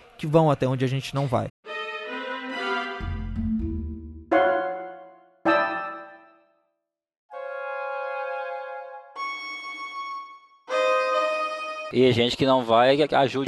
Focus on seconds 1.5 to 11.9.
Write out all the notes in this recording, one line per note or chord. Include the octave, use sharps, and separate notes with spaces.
A4 D#5
C4 B4
B3 G4 F5 B5
F1
A3 C4
D#2 E4
E4 F4 C#5 F5 F#5 C6
E4 D5 G5 A5 D#6 E6
C5 C#5 F5 G#5
C#6
C5 D#5
D#5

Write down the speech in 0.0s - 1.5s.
que vão até onde a gente não vai.